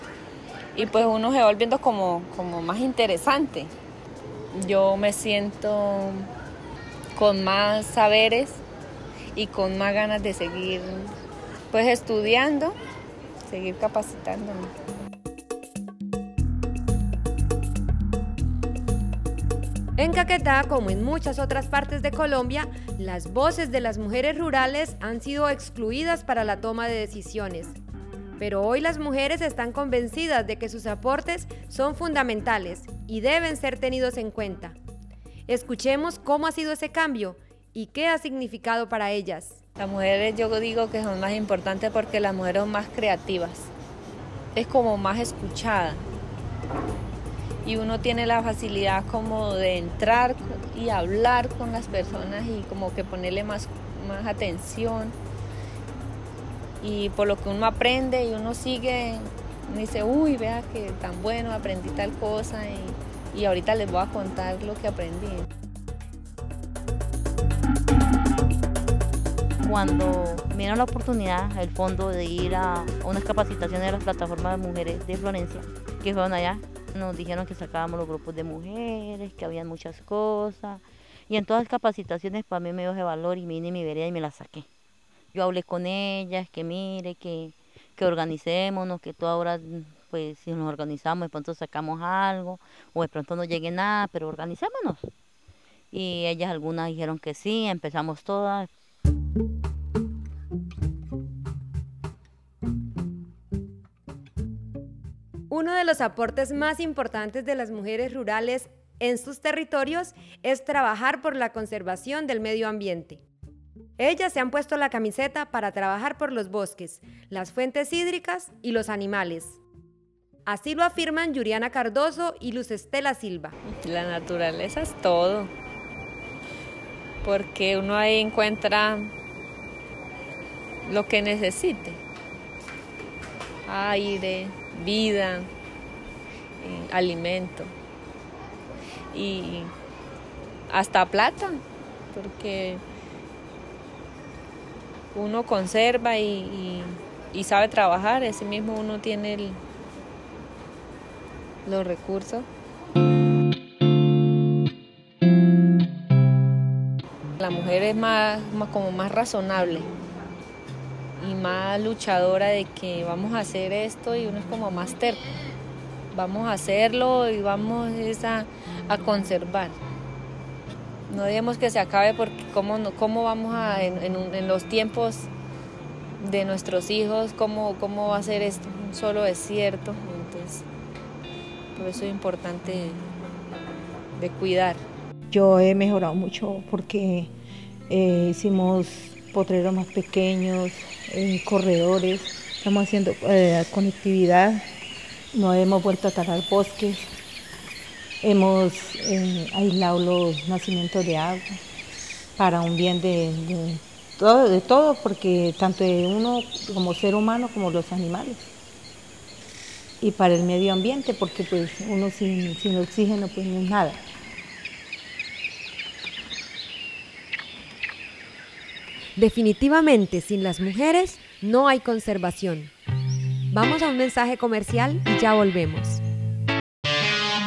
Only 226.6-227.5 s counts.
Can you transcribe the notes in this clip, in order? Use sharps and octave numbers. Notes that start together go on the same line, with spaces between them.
D3
G#3